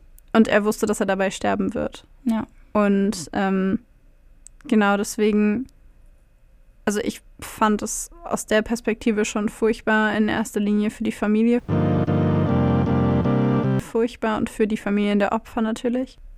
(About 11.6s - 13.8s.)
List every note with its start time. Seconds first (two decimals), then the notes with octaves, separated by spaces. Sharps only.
11.68 G2 D3 F3 A#3 D#4
12.07 G2 D3 F3 A#3 D#4
12.46 F2 C3 G3 A#3 D4
12.86 F2 C3 G3 A#3 D4
13.24 C3 G3 A#3 D4
13.63 C3 G3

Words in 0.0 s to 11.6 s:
und er wusste, dass er dabei sterben wird. Ja. Und ähm, genau deswegen, also ich fand es aus der Perspektive schon furchtbar, in erster Linie für die Familie